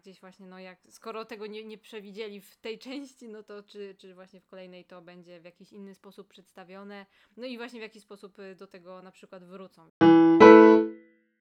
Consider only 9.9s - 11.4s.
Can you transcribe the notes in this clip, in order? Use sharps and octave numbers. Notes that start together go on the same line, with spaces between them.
E3
A3 E4 B4